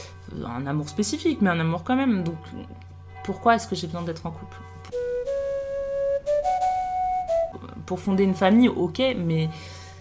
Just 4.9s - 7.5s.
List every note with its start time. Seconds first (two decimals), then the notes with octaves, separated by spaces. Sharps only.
4.92 B4
5.26 C#5
6.27 D5
6.44 F#5
6.61 F#5
7.28 E5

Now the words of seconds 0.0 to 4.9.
un amour spécifique, mais un amour quand même. Donc, pourquoi est-ce que j'ai besoin d'être en couple?